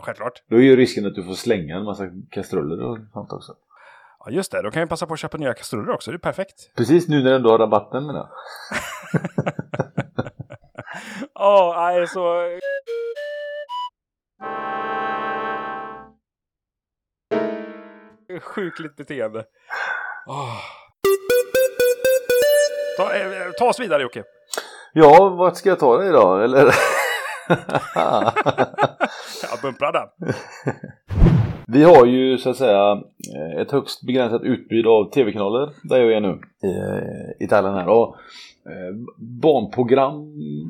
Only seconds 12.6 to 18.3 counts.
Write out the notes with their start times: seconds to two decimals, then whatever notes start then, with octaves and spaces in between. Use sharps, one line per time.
12.61 C#5
12.87 A#4
13.15 D5
13.68 B5
14.42 C2 D3 G#3 A3 C4 G5
17.31 G#3 A3 D#4 E4 A#4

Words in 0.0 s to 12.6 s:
självklart. Då är ju risken att du får slänga en massa kastruller och sånt också. Ja, just det. Då kan jag passa på att köpa nya kastruller också. Det är perfekt. Precis nu när du ändå har rabatten med det. Åh, oh, nej, så